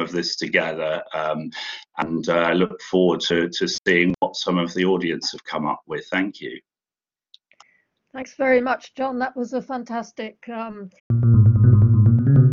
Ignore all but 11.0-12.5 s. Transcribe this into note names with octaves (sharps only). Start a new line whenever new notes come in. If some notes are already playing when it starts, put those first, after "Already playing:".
A#2
A#2
G#2
A#2
G#2
B2
G#2
A#2
G#2
A#2
B2
C#3
B2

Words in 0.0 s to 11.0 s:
of this together um, and I uh, look forward to, to seeing what some of the audience have come up with. Thank you. Thanks very much, John. That was a fantastic um,